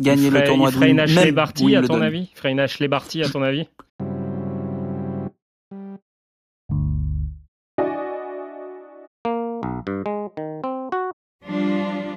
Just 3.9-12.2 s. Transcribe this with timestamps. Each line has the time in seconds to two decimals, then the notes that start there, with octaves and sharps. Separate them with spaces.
4.00 G2 C#3 F#3 G3 C4 E4
5.71 G3
6.69 G1 D2
7.78 D4 E4 F#4 D5 D#5 G#5
9.25 A#3
9.63 B1
9.87 G2
10.06 G#3
10.37 D#3
10.64 C4
10.92 F#4
11.45 F3 G3 D4 F4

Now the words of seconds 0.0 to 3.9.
Gagner le tournoi il ferait une Ashley Barty, à ton avis? Il ferait une Ashley Barty, à ton avis?